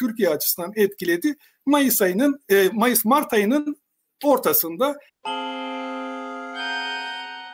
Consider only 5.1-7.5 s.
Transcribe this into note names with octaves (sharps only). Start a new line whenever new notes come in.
C4 G#4 F5 A5 F#7 G7
F#5 A#5 G6 D#7